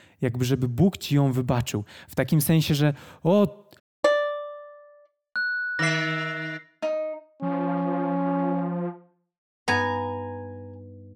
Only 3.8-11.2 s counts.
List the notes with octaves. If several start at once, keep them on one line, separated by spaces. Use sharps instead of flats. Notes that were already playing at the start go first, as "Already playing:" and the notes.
D5
F#6
D#3 E5 A#6 C7
D#4
F3 C#4
G2 B3 D#4 G#5 A#5 A#6